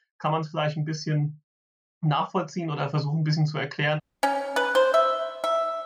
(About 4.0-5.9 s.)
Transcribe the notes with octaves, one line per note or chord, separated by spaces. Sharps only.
C#4
B4
C5
E5
E5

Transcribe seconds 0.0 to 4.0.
kann man es vielleicht ein bisschen nachvollziehen oder versuchen ein bisschen zu erklären.